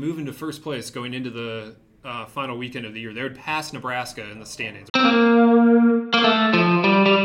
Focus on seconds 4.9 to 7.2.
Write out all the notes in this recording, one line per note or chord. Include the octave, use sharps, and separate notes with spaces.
C4
A#3
A#3
A3
F3
G3
G3